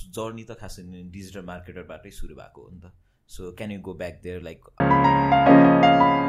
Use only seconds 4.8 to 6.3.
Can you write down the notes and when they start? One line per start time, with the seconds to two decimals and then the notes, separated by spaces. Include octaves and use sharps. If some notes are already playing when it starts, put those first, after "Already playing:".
Already playing: C#2 C#3 F3 A#3 C#4
4.91 B5
5.04 A#5
5.32 F5
5.46 C#3 F3 A#3 C#4 D#5
5.65 D#5
5.83 F5
6.00 B5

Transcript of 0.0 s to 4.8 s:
जर्नी त खास डिजिटल मार्केटरबाटै सुरु भएको हो नि त। So can you go back there like